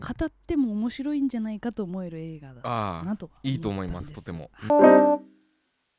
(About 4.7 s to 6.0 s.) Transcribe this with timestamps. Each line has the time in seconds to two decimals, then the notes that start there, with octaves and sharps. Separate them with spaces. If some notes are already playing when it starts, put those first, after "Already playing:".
Already playing: D4
4.79 G3 C4 D#4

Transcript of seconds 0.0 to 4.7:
語っても面白いんじゃないかと思える映画だああなとはいいと思いますとても、はい。